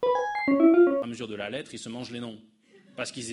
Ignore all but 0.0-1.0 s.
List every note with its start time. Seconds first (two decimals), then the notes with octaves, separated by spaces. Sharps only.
0.03 B4
0.15 G#5
0.35 C7
0.48 C#4
0.60 E4
0.74 F4
0.87 C#4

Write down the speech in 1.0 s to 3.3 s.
à mesure de la lettre, ils se mangent les noms. Parce qu'ils